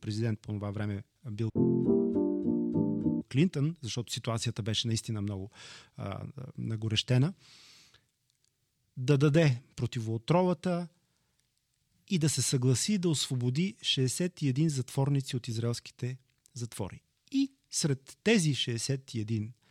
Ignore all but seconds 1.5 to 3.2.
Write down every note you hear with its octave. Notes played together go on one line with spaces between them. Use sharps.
C3 F3 A3
G3 A#3 E4 G4
G3 D4 F4
F3 A#3 D4
A2 E3 G3 D4
E3 A#3 D4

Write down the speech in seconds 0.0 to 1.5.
президент по това време Бил